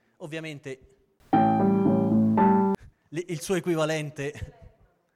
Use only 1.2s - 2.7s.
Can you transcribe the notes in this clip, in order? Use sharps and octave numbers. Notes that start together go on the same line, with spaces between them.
A1 G5
G3
A1
A2
G3 A5